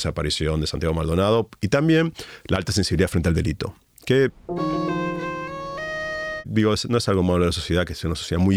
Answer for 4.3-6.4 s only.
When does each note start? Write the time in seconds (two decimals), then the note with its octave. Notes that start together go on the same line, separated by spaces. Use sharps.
4.49 F3
4.58 D#3 C#5
4.73 F3
4.88 F3 C5
5.18 C5
5.48 C#5
5.78 D#5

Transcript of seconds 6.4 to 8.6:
digo, no es algo malo de la sociedad, que es una sociedad muy